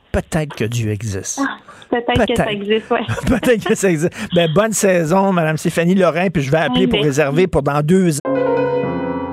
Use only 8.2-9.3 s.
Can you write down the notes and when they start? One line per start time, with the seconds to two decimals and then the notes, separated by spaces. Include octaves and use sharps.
8.25 C#3 C5
8.35 B4
8.46 A#4
8.54 C#3 B4
8.83 F2